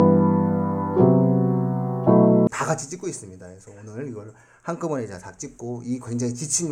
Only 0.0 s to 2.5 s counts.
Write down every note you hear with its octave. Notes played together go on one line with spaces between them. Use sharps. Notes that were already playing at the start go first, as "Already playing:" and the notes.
Already playing: G2 E3 B3
C3 F#3 B3 F#4
B2 F#3 A3 E4